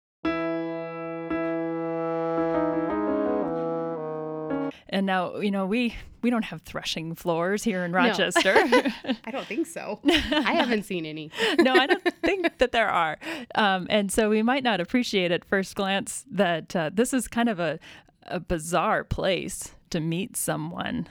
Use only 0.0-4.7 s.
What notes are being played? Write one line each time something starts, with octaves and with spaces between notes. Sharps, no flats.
E3 E4
E3 E4
E4
D#4
E4
G#3 D#4
C#4
B3
E3
D#3
C#4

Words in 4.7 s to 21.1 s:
And now, you know, we we don't have threshing floors here in Rochester. No. I don't think so. I haven't seen any. no, I don't think that there are. Um, and so we might not appreciate at first glance that uh, this is kind of a, a bizarre place to meet someone.